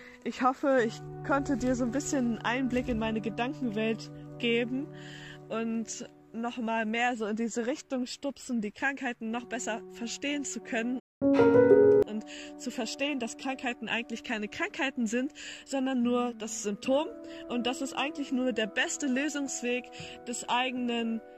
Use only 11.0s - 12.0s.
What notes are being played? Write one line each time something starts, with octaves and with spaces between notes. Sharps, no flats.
C#4
A#4
B4
G#4